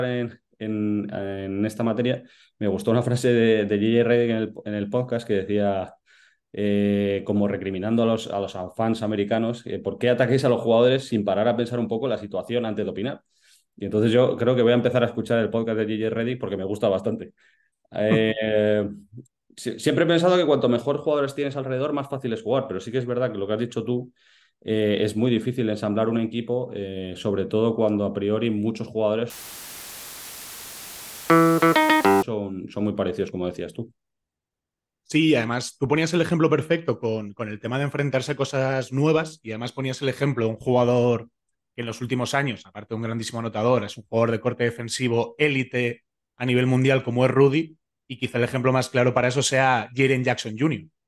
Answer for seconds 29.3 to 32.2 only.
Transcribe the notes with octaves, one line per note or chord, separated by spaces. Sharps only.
E3
E3
D#4
D#4
G2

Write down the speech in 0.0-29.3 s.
en, en, esta materia, me gustó una frase de, de J.J. en el, podcast que decía, eh, como recriminando a los, a los fans americanos, ¿por qué ataquéis a los jugadores sin parar a pensar un poco la situación antes de opinar? Y entonces yo creo que voy a empezar a escuchar el podcast de J.J. Reddick porque me gusta bastante. Eh, siempre he pensado que cuanto mejor jugadores tienes alrededor, más fácil es jugar, pero sí que es verdad que lo que has dicho tú eh, es muy difícil ensamblar un equipo, eh, sobre todo cuando a priori muchos jugadores